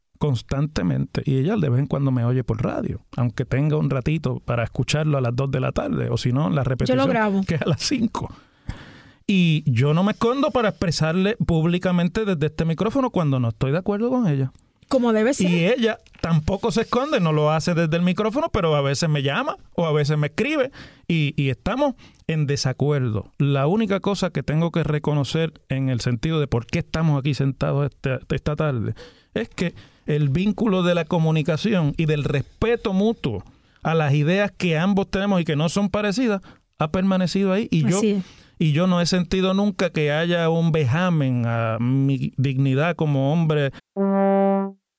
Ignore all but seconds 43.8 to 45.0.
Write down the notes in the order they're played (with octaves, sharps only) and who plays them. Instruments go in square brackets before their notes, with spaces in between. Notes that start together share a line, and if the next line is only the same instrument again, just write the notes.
[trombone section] G3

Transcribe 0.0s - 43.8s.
constantemente y ella de vez en cuando me oye por radio, aunque tenga un ratito para escucharlo a las 2 de la tarde o si no, la repetición grabo. que es a las 5. Y yo no me escondo para expresarle públicamente desde este micrófono cuando no estoy de acuerdo con ella. Como debe ser. Y ella tampoco se esconde, no lo hace desde el micrófono, pero a veces me llama o a veces me escribe y, y estamos en desacuerdo. La única cosa que tengo que reconocer en el sentido de por qué estamos aquí sentados esta, esta tarde es que el vínculo de la comunicación y del respeto mutuo a las ideas que ambos tenemos y que no son parecidas ha permanecido ahí y yo es. y yo no he sentido nunca que haya un vejamen a mi dignidad como hombre